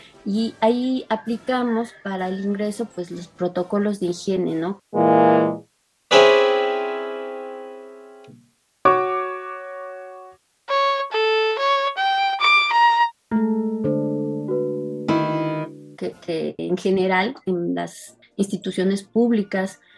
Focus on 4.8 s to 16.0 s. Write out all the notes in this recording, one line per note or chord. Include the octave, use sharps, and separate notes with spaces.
A#2 E3 G#3 A#3
C4 C#4 E4 G#4 B4 D5
F#4 C#5 C#6 D6
C#5
A4
C#5
G5
D6
A#5
G#3 A3 A4 A#5
D3 D4 A4 C5
F#4 B4
D#3 E4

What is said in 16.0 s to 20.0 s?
que, que en general en las instituciones públicas